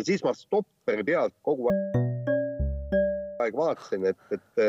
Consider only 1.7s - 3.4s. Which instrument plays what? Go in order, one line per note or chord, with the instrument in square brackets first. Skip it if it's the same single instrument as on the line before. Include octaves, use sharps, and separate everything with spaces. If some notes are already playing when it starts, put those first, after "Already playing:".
Already playing: [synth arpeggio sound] G3 [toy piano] D5
[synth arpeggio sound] B2 [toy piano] E5
[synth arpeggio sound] C#4 [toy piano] D5
[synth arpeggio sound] C#2
[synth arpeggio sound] G3 [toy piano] D5